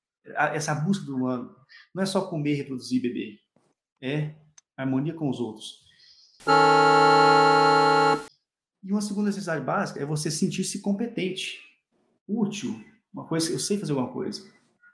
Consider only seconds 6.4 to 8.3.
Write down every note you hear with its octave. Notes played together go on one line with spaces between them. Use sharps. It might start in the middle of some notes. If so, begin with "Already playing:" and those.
D#3 C#4 A4 F6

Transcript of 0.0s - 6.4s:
Essa busca do humano não é só comer, reproduzir, beber. É harmonia com os outros.